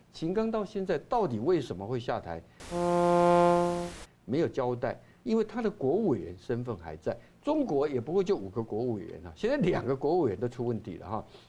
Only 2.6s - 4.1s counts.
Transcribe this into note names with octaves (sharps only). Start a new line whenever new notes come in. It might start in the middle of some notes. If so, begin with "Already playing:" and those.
F3